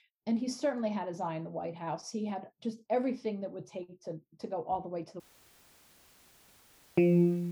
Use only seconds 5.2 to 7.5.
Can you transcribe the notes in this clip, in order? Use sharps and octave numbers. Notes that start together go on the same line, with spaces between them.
F3